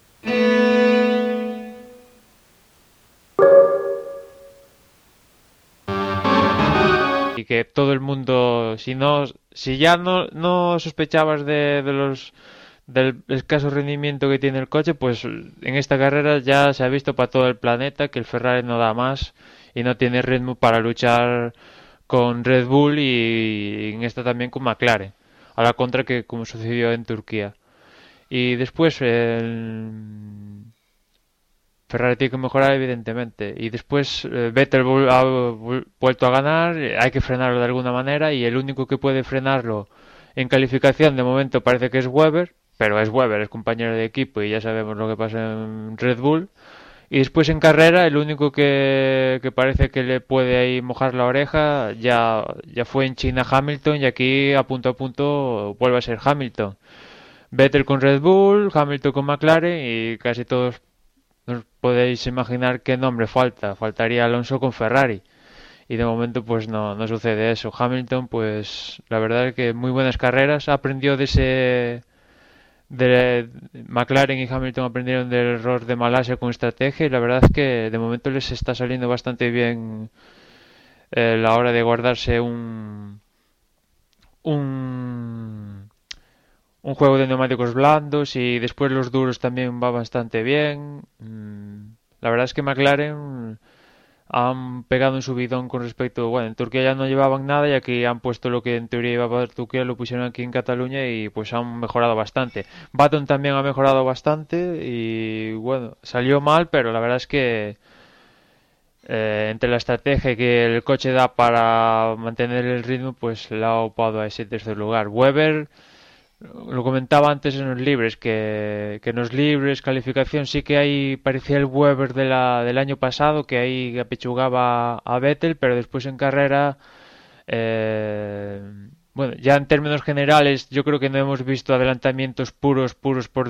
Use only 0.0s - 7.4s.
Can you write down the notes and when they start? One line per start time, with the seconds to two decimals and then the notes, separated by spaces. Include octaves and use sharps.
0.23 A3 B3
3.39 G4 A#4 C#5
5.88 G2
6.24 G3 A3 C4 C#4
6.41 G2
6.59 D2 D#3 G#3 A3
6.75 F#4 G4 D#5
7.00 C#4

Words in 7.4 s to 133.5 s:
y que todo el mundo, si no, si ya no, no sospechabas de, los del escaso rendimiento que tiene el coche, pues en esta carrera ya se ha visto para todo el planeta que el Ferrari no da más y no tiene ritmo para luchar con Red Bull y en esta también con McLaren, a la contra que como sucedió en Turquía. Y después el Ferrari tiene que mejorar evidentemente y después eh, Vettel ha vuelto a ganar, hay que frenarlo de alguna manera y el único que puede frenarlo en calificación de momento parece que es Weber, pero es Weber, es compañero de equipo y ya sabemos lo que pasa en Red Bull. Y después en carrera el único que, que parece que le puede ahí mojar la oreja ya, ya fue en China Hamilton y aquí a punto a punto vuelve a ser Hamilton. Vettel con Red Bull, Hamilton con McLaren y casi todos no podéis imaginar qué nombre falta. Faltaría Alonso con Ferrari. Y de momento pues no, no sucede eso. Hamilton pues la verdad es que muy buenas carreras. Aprendió de ese... De McLaren y Hamilton aprendieron del error de Malasia con estrategia y la verdad es que de momento les está saliendo bastante bien eh, la hora de guardarse un un juego de neumáticos blandos y después los duros también va bastante bien. Mm, la verdad es que McLaren han pegado un subidón con respecto, bueno, en Turquía ya no llevaban nada y aquí han puesto lo que en teoría iba a Turquía, lo pusieron aquí en Cataluña y pues han mejorado bastante. Baton también ha mejorado bastante y bueno, salió mal, pero la verdad es que eh, entre la estrategia que el coche da para mantener el ritmo, pues le ha opado a ese tercer lugar. Weber lo comentaba antes en los libres, que, en los libres, calificación, sí que hay, parecía el Weber de la, del año pasado, que ahí apechugaba a Vettel, pero después en carrera, eh, bueno, ya en términos generales, yo creo que no hemos visto adelantamientos puros, puros por